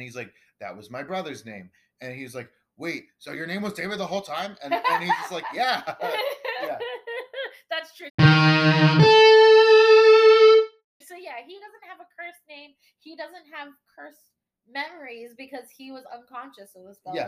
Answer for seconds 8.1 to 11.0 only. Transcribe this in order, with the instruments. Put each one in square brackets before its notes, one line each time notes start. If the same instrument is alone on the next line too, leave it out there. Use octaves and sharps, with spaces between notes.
[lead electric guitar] D#3
A4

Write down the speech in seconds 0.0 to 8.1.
he's like that was my brother's name and he's like wait so your name was david the whole time and, and he's just like yeah yeah. That's true.